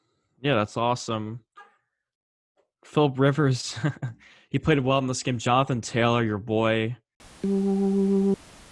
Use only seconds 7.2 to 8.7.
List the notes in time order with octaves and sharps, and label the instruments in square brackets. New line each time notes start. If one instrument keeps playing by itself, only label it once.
[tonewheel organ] G3